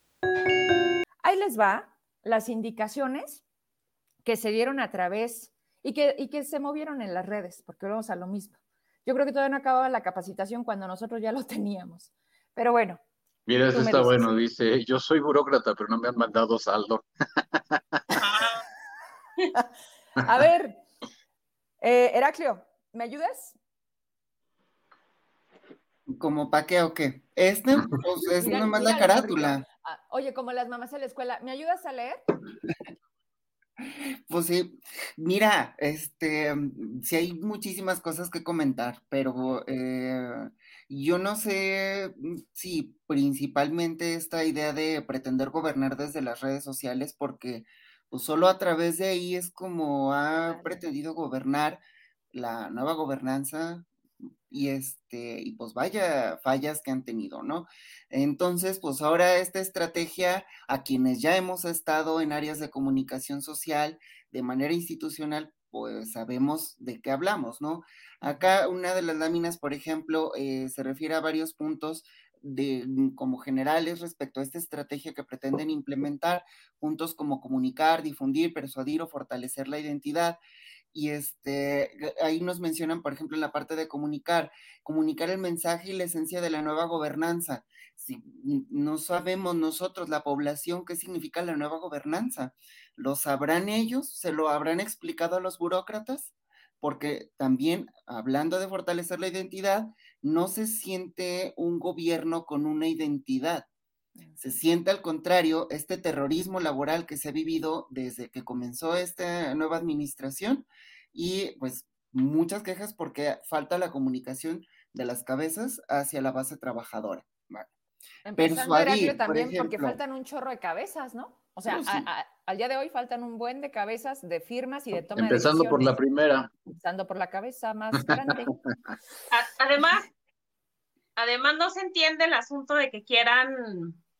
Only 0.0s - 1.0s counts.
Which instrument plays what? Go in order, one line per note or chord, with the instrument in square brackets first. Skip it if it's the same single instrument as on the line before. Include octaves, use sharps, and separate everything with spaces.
[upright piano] F#4 [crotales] G#6
[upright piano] F#4 [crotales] C#7 F7
[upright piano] F4 [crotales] G6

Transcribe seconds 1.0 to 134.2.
Ahí les va las indicaciones que se dieron a través y que, y que se movieron en las redes, porque vamos a lo mismo. Yo creo que todavía no acababa la capacitación cuando nosotros ya lo teníamos. Pero bueno. Mira, eso está bueno. Dice, yo soy burócrata, pero no me han mandado saldo. a ver, eh, Heraclio, ¿me ayudas? ¿Como pa' qué o qué? Este, pues es nomás la carátula. Ah, oye, como las mamás en la escuela, ¿me ayudas a leer? Pues sí, mira, este, sí hay muchísimas cosas que comentar, pero eh, yo no sé si principalmente esta idea de pretender gobernar desde las redes sociales, porque pues solo a través de ahí es como ha pretendido gobernar la nueva gobernanza y este, y pues vaya fallas que han tenido, ¿no? Entonces, pues ahora esta estrategia, a quienes ya hemos estado en áreas de comunicación social de manera institucional, pues sabemos de qué hablamos, ¿no? Acá una de las láminas, por ejemplo, eh, se refiere a varios puntos de, como generales respecto a esta estrategia que pretenden implementar, puntos como comunicar, difundir, persuadir o fortalecer la identidad y este, ahí nos mencionan, por ejemplo, en la parte de comunicar, comunicar el mensaje y la esencia de la nueva gobernanza. Si no sabemos nosotros, la población, qué significa la nueva gobernanza, ¿lo sabrán ellos? ¿Se lo habrán explicado a los burócratas? Porque también, hablando de fortalecer la identidad, no se siente un gobierno con una identidad. Se siente al contrario este terrorismo laboral que se ha vivido desde que comenzó esta nueva administración y pues muchas quejas porque falta la comunicación de las cabezas hacia la base trabajadora. Persuadir, también porque faltan un chorro de cabezas, ¿no? O sea, al día de hoy faltan un buen de cabezas de firmas y de toma Empezando de por la primera. Empezando por la cabeza más grande. además, además no se entiende el asunto de que quieran